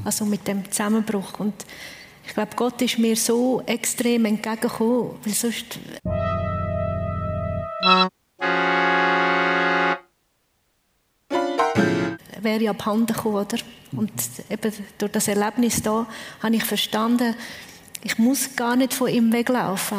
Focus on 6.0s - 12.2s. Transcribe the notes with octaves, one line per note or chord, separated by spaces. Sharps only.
D#1 F#2 F3 D#5 E5
F#3 E6
F3 C#4 F#4 G#4
C#4 D4 F4 B5
A#4 E5 F#5 G5 A#5 C6
B1 A2 C#3 F3 G6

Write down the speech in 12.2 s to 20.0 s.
wäre ich abhanden gekommen, oder? Und eben durch das Erlebnis da habe ich verstanden, ich muss gar nicht von ihm weglaufen.